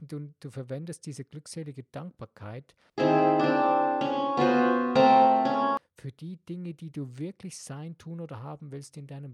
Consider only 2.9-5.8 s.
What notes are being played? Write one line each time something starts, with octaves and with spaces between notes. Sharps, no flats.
D#3 C4 E4 G#4
C4 D4
C#4
B3 F4 F#4 C5
A3 C4 A#4 A#5
C#4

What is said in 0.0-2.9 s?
du, du verwendest diese glückselige Dankbarkeit